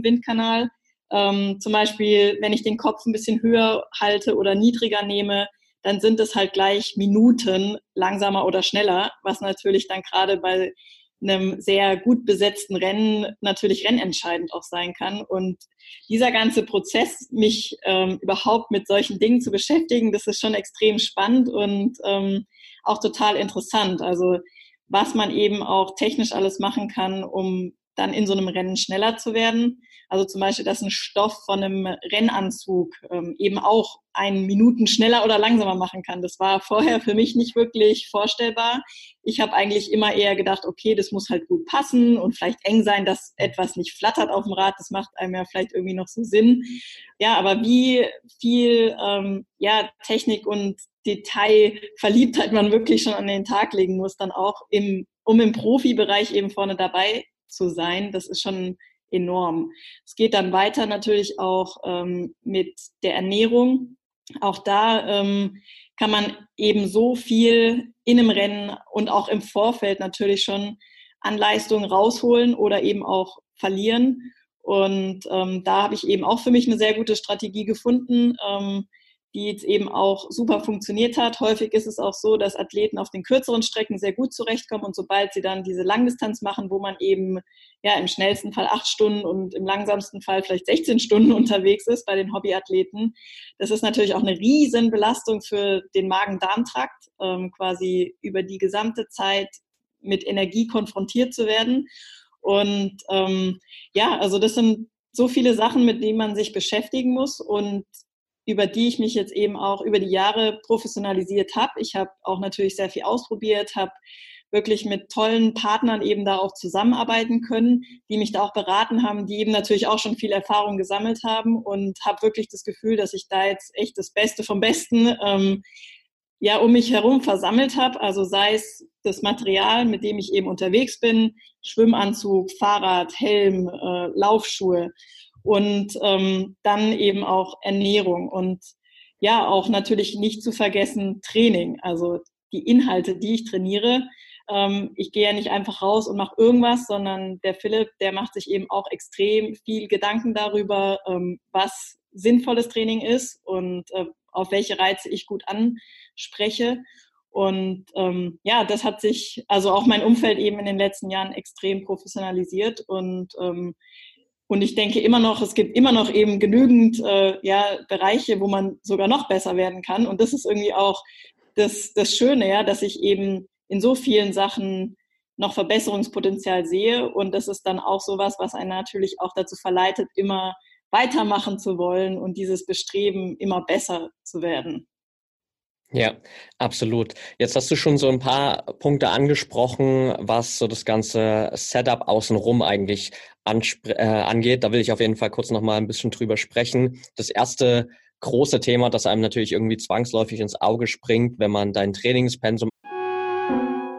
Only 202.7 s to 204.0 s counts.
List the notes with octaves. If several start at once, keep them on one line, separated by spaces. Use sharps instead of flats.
F#4 G#5
B3 C4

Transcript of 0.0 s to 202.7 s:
Windkanal. Ähm, zum Beispiel, wenn ich den Kopf ein bisschen höher halte oder niedriger nehme, dann sind es halt gleich Minuten langsamer oder schneller, was natürlich dann gerade bei einem sehr gut besetzten Rennen natürlich rennentscheidend auch sein kann. Und dieser ganze Prozess, mich ähm, überhaupt mit solchen Dingen zu beschäftigen, das ist schon extrem spannend und ähm, auch total interessant. Also was man eben auch technisch alles machen kann, um dann in so einem Rennen schneller zu werden. Also zum Beispiel, dass ein Stoff von einem Rennanzug ähm, eben auch einen Minuten schneller oder langsamer machen kann. Das war vorher für mich nicht wirklich vorstellbar. Ich habe eigentlich immer eher gedacht, okay, das muss halt gut passen und vielleicht eng sein, dass etwas nicht flattert auf dem Rad. Das macht einem ja vielleicht irgendwie noch so Sinn. Ja, aber wie viel ähm, ja, Technik und Detailverliebtheit man wirklich schon an den Tag legen muss, dann auch im, um im Profibereich eben vorne dabei zu sein, das ist schon enorm. Es geht dann weiter natürlich auch ähm, mit der Ernährung. Auch da ähm, kann man eben so viel in einem Rennen und auch im Vorfeld natürlich schon an Leistungen rausholen oder eben auch verlieren. Und ähm, da habe ich eben auch für mich eine sehr gute Strategie gefunden, ähm, die jetzt eben auch super funktioniert hat. Häufig ist es auch so, dass Athleten auf den kürzeren Strecken sehr gut zurechtkommen und sobald sie dann diese Langdistanz machen, wo man eben ja im schnellsten Fall acht Stunden und im langsamsten Fall vielleicht 16 Stunden unterwegs ist bei den Hobbyathleten, das ist natürlich auch eine riesen Belastung für den Magen-Darm-Trakt, ähm, quasi über die gesamte Zeit mit Energie konfrontiert zu werden. Und ähm, ja, also das sind so viele Sachen, mit denen man sich beschäftigen muss und über die ich mich jetzt eben auch über die Jahre professionalisiert habe. Ich habe auch natürlich sehr viel ausprobiert, habe wirklich mit tollen Partnern eben da auch zusammenarbeiten können, die mich da auch beraten haben, die eben natürlich auch schon viel Erfahrung gesammelt haben und habe wirklich das Gefühl, dass ich da jetzt echt das Beste vom Besten ähm, ja um mich herum versammelt habe. Also sei es das Material, mit dem ich eben unterwegs bin, Schwimmanzug, Fahrrad, Helm, äh, Laufschuhe und ähm, dann eben auch Ernährung. Und ja, auch natürlich nicht zu vergessen Training. Also die Inhalte, die ich trainiere. Ähm, ich gehe ja nicht einfach raus und mache irgendwas, sondern der Philipp, der macht sich eben auch extrem viel Gedanken darüber, ähm, was sinnvolles Training ist und äh, auf welche Reize ich gut anspreche. Und ähm, ja, das hat sich, also auch mein Umfeld eben in den letzten Jahren extrem professionalisiert und ähm, und ich denke immer noch, es gibt immer noch eben genügend äh, ja, Bereiche, wo man sogar noch besser werden kann. Und das ist irgendwie auch das, das Schöne, ja, dass ich eben in so vielen Sachen noch Verbesserungspotenzial sehe. Und das ist dann auch sowas, was einen natürlich auch dazu verleitet, immer weitermachen zu wollen und dieses Bestreben, immer besser zu werden. Ja, absolut. Jetzt hast du schon so ein paar Punkte angesprochen, was so das ganze Setup außenrum eigentlich äh, angeht. Da will ich auf jeden Fall kurz noch mal ein bisschen drüber sprechen. Das erste große Thema, das einem natürlich irgendwie zwangsläufig ins Auge springt, wenn man dein Trainingspensum